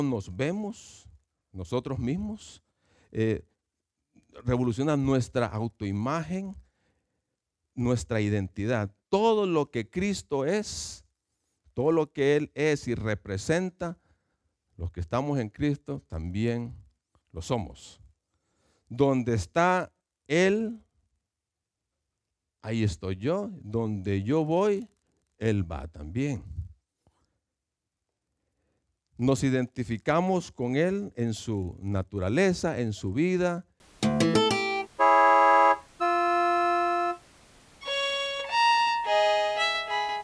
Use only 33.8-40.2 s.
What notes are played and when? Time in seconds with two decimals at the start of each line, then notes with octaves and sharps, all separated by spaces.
34.03 D2
34.20 E3
34.35 A4
34.51 G4
35.00 E4 G#4 C#5
36.01 F4 E6
37.84 C#5 C#6
38.47 A5 A#5
39.06 G#4 D#5
39.58 E5
39.88 G#4 B5